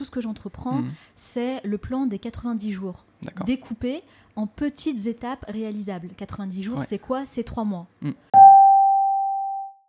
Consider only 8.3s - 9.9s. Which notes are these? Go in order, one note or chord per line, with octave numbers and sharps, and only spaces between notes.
G5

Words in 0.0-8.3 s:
ce que j'entreprends, Mhm. c'est le plan des 90 jours, découpé en petites étapes réalisables. 90 jours, Ouais. c'est quoi? C'est trois mois. Mm.